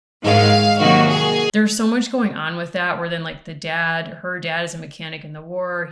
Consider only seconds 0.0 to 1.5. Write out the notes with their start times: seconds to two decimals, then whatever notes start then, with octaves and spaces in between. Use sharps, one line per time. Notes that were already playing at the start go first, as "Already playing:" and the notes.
0.23 G#2 D#3 G#3 F5
0.80 C3 D#3 F#3 A#3 F#4
1.08 G#4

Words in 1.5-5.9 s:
there's so much going on with that where then like the dad her dad is a mechanic in the war.